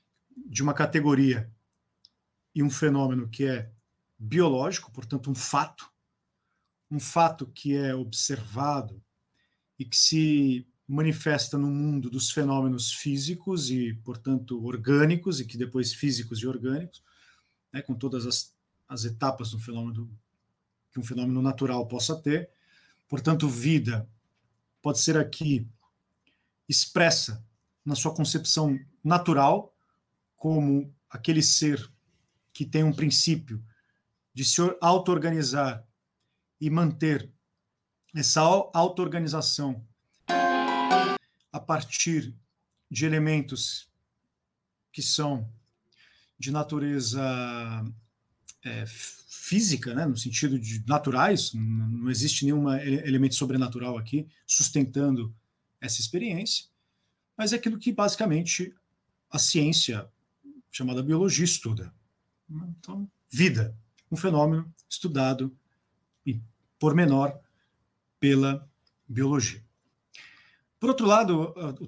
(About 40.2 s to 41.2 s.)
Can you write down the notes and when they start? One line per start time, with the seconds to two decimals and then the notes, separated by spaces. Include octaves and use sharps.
40.29 F2 C#4 F4 G5
40.51 C4 G#4
40.68 B5
40.91 F#3 G3 G4 F#5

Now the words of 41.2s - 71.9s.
a partir de elementos que são de natureza é, física, né, no sentido de naturais, não existe nenhum elemento sobrenatural aqui sustentando essa experiência, mas é aquilo que basicamente a ciência chamada biologia estuda. Então, vida, um fenômeno estudado e por menor pela biologia. Por outro lado, o